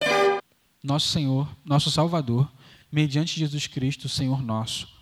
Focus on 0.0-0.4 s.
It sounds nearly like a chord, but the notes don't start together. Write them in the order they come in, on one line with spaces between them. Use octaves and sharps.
D5 A#3 G4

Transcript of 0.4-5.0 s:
nosso Senhor, nosso Salvador, mediante Jesus Cristo, Senhor nosso.